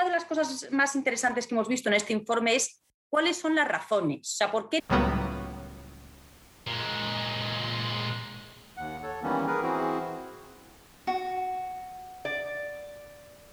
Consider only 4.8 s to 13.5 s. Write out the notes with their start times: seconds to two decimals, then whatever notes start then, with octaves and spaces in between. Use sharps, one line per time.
4.90 C#2 A2 F#3 G3 A#3 B3
6.67 A#2 G#3
8.77 D#2 F#5
9.03 A4 C#5
9.23 D#3 E3 G3 A#3 B3 C#4
9.47 G#4 A#4 B4
9.63 E3 C4 E4 F#4 G#4
11.07 F#4
12.25 D5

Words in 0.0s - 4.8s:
de las cosas más interesantes que hemos visto en este informe es cuáles son las razones, o sea, por qué